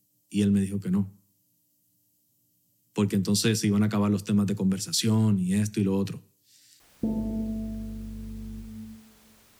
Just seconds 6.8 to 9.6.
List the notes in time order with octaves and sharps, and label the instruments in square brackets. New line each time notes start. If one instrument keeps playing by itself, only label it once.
[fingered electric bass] G1 A3